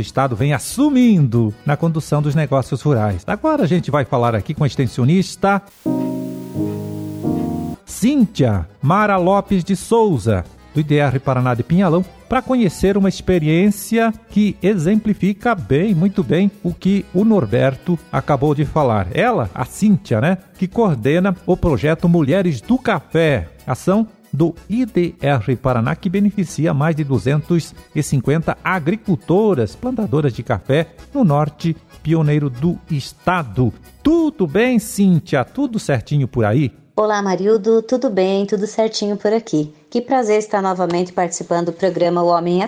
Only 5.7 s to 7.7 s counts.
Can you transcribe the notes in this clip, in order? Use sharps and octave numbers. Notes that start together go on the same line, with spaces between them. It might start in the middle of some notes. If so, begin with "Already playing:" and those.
C3 F#3 C4 D#4
G#2 D#3 G#3 D#4
F2 D#3 A#3 F4